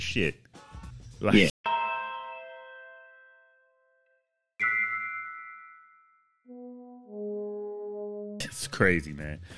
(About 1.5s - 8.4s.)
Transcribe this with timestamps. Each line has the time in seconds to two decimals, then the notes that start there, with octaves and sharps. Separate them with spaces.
1.66 C5 E5 A#5
4.60 E6 F#6 B6 C7 D7
6.47 B3
7.06 G#3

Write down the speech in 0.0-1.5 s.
shit? Like Yeah.